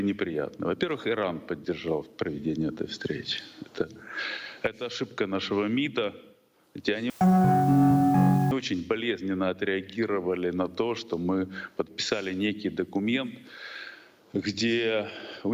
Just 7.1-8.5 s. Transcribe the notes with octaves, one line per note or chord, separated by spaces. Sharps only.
F#3 F#5
C#3
C#4
C#3
F#3 G#5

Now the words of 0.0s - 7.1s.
неприятны. Во-первых, Иран поддержал проведение этой встречи. Это, это ошибка нашего МИДа, где они